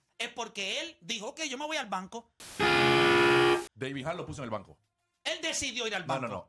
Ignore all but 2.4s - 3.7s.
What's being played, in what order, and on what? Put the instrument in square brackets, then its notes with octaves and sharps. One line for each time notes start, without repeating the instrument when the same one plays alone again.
[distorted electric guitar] F4 G#4